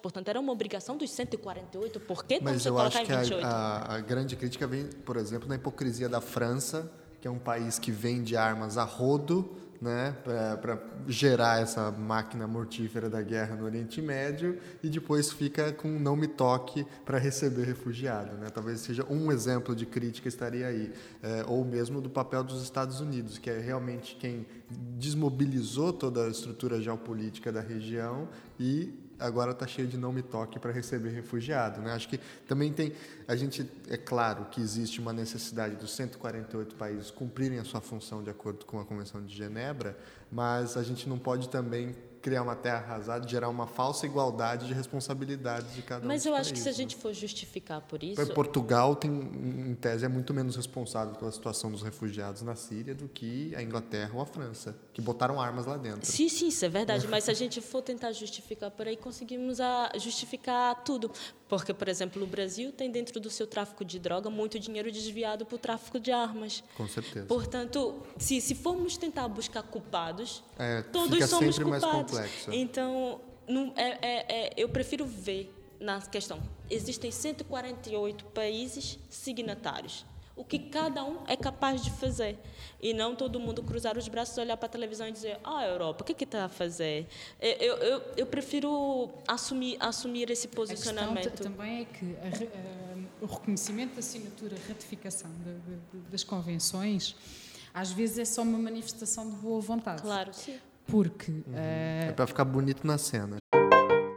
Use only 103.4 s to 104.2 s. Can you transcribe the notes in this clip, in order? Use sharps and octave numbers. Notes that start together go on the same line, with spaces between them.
G2 G3 A#4
C5
A#4